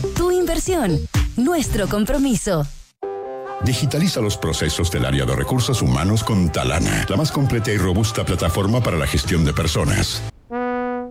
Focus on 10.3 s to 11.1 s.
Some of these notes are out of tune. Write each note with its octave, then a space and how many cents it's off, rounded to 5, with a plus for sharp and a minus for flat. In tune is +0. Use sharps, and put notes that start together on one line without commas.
B3 -5